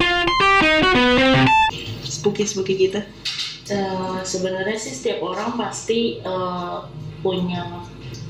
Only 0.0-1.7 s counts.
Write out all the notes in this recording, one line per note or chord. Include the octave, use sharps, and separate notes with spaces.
F4
C6
G4
D#4
F#4
B3
C4
C3
A5